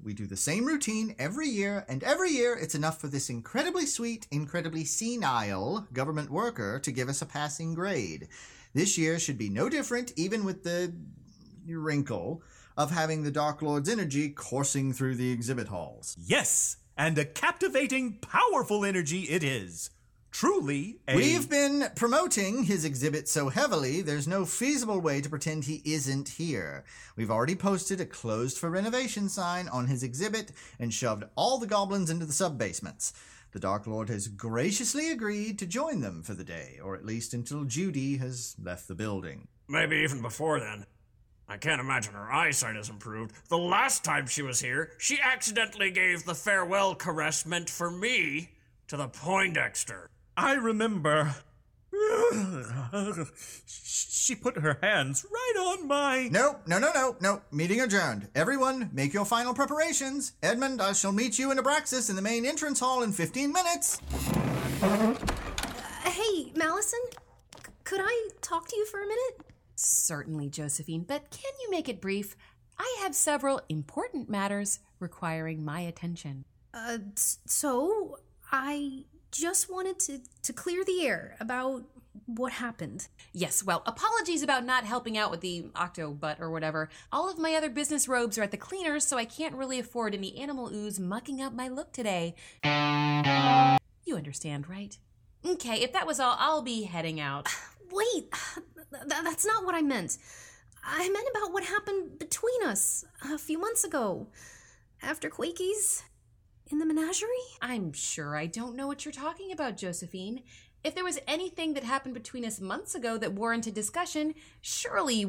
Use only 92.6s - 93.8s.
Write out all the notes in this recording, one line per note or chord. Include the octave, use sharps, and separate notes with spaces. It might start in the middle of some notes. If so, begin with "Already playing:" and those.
D3 D4
C#3 C#4
C4
B3
C4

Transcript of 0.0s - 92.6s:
We do the same routine every year, and every year it's enough for this incredibly sweet, incredibly senile government worker to give us a passing grade. This year should be no different, even with the wrinkle of having the Dark Lord's energy coursing through the exhibit halls. Yes, and a captivating, powerful energy it is. Truly a. We've been promoting his exhibit so heavily, there's no feasible way to pretend he isn't here. We've already posted a closed for renovation sign on his exhibit and shoved all the goblins into the sub basements. The Dark Lord has graciously agreed to join them for the day, or at least until Judy has left the building. Maybe even before then. I can't imagine her eyesight has improved. The last time she was here, she accidentally gave the farewell caress meant for me to the Poindexter. I remember. she put her hands right on my. No, no, no, no, no. Meeting adjourned. Everyone, make your final preparations. Edmund, I shall meet you in Abraxas in the main entrance hall in 15 minutes. Uh, hey, Malison, c- could I talk to you for a minute? Certainly, Josephine, but can you make it brief? I have several important matters requiring my attention. Uh, so I just wanted to to clear the air about what happened. Yes, well, apologies about not helping out with the octo butt or whatever. All of my other business robes are at the cleaners, so I can't really afford any animal ooze mucking up my look today.